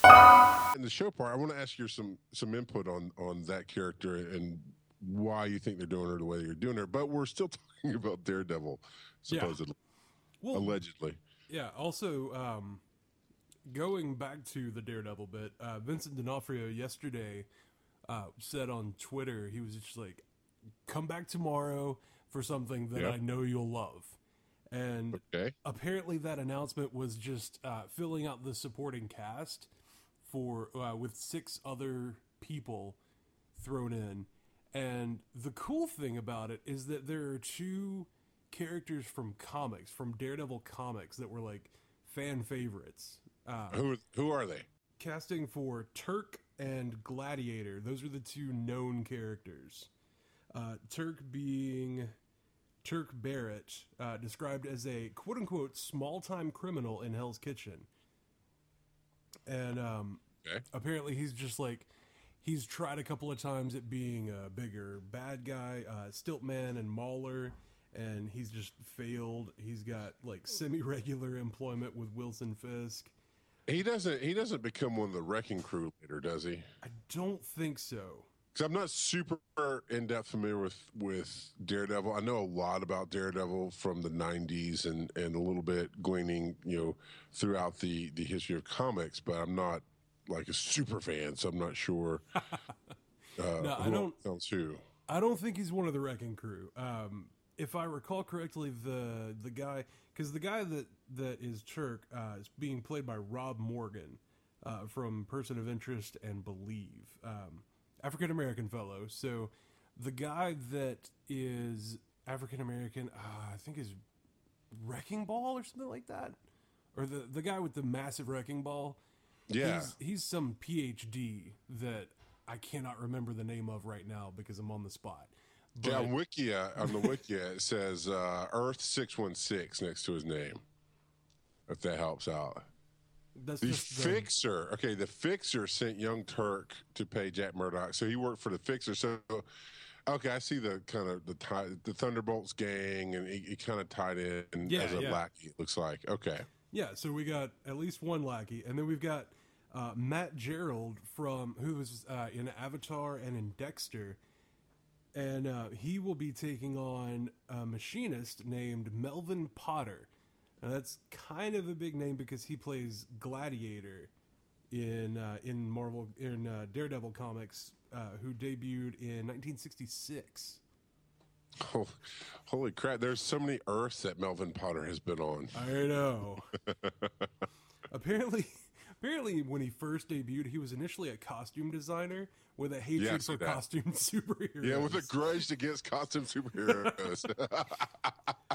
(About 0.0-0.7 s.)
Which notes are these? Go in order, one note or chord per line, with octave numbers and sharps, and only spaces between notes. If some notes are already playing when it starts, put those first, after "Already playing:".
F#5
D#6
B5